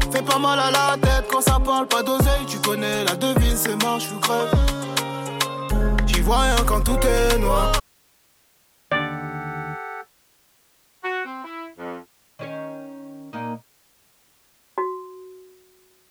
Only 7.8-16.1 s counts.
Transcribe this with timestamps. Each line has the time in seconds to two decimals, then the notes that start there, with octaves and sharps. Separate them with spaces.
8.92 D#2 D3 G4 A4 D5 F#5
11.04 F#4
11.25 C4
11.44 E4
11.78 F2
12.39 D#3 C#4 C#5
13.33 A#2 A#3 D#4
14.78 F#4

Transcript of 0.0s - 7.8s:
Fais pas mal à la tête quand ça parle pas d'oseille. Tu connais la devise, c'est mort, je crève. J'y vois rien quand tout est noir.